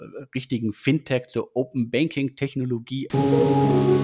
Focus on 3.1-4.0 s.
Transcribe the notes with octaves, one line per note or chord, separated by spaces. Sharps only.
C#3 G#4
A#4
C#3
G#4
G#3
F#4
F#4